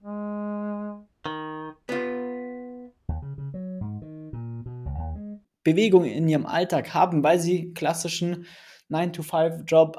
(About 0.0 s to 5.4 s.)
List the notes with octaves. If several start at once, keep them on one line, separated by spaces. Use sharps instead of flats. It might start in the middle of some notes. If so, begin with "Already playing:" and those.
G#3
D#3
B3 F4
D#2
C#3
C#3
F#3
G#2
D#3
A#2
B2
C#2
D#2
G#3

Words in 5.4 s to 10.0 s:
Bewegung in ihrem Alltag haben, weil sie klassischen 9-to-5-Job